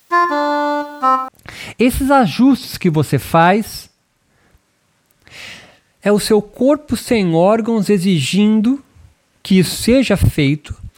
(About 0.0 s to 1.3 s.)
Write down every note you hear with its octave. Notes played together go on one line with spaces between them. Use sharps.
F4
D4
C4